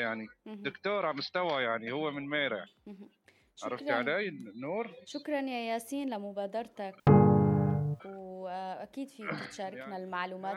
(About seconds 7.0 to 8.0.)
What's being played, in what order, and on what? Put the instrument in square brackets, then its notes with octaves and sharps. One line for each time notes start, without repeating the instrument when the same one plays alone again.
[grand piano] G2 A#2 G#4 [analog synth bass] D3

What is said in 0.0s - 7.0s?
يعني. دكتور على مستوى يعني هو من ميرع عرفتي علي نور؟ شكرا يا ياسين لمبادرتك